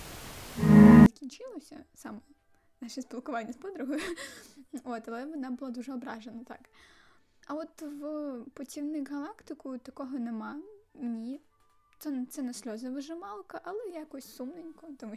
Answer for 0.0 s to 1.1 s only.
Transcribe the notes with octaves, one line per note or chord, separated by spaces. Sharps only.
D#2 D#3 G#3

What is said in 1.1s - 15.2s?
закінчилося саме наше спілкування з подругою. От, але вона була дуже ображена, так. А от в путівник галактику такого нема. Ні. Це це не сльози вижималка, але якось сумненько, тому